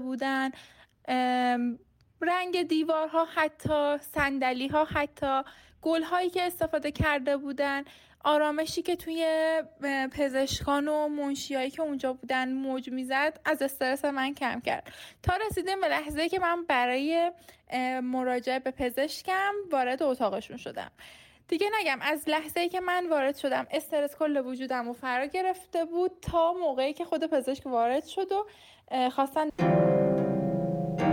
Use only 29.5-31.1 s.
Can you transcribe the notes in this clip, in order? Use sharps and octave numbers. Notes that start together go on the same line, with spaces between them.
D3 E3 F#3 G3 C4 F4
C#3
F#1 D#2 F5